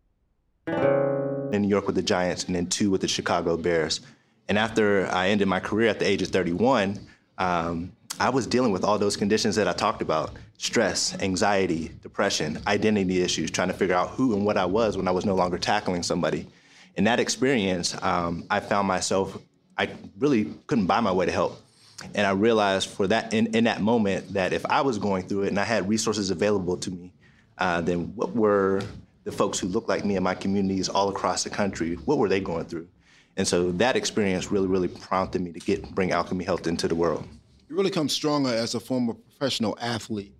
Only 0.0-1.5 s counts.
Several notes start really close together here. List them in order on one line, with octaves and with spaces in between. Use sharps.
E3 D4 C4 C#3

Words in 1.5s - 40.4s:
in New York with the Giants, and then two with the Chicago Bears. And after I ended my career at the age of 31, um, I was dealing with all those conditions that I talked about stress, anxiety, depression, identity issues, trying to figure out who and what I was when I was no longer tackling somebody. In that experience, um, I found myself, I really couldn't buy my way to help. And I realized for that in, in that moment that if I was going through it and I had resources available to me, uh, then what were the folks who looked like me in my communities all across the country, what were they going through? And so that experience really, really prompted me to get bring Alkeme Health into the world. You really come stronger as a former professional athlete